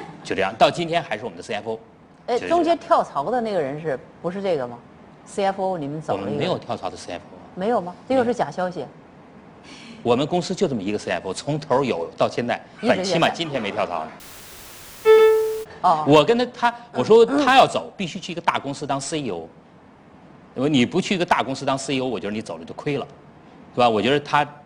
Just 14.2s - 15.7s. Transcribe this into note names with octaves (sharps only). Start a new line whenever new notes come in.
A4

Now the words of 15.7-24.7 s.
哦。我跟他他我说他要走，必须去一个大公司当 CEO。因为你不去一个大公司当 CEO，我觉得你走了就亏了。是吧？我觉得他